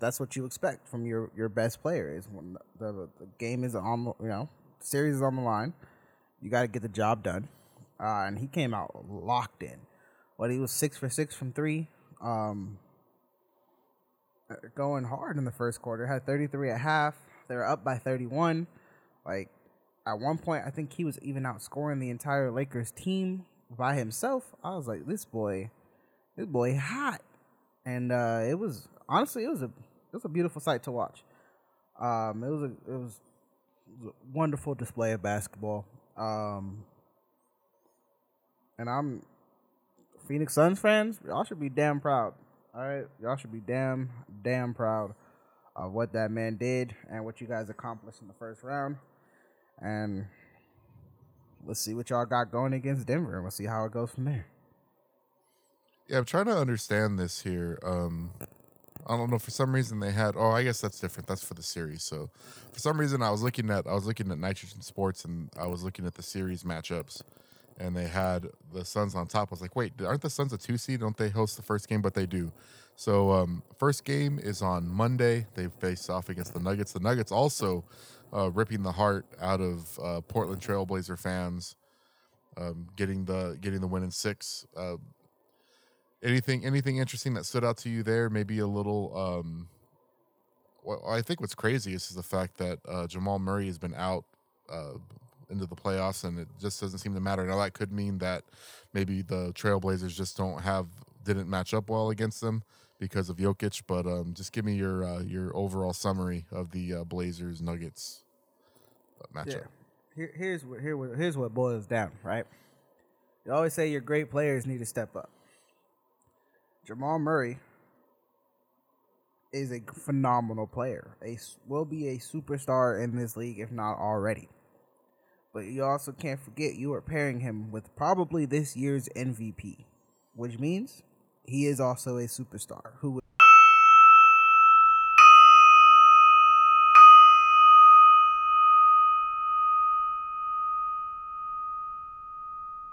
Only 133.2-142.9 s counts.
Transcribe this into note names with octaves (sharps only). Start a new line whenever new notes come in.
E6 E7
D#6 D#7
D#6 D#7